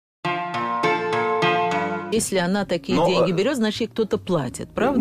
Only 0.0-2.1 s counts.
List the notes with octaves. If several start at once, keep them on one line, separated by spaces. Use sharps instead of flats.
F3
A#2
F3 A4
A#2
F3
G2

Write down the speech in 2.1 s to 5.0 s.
если она такие Но, деньги э, берет, значит, ей кто-то платит, правда?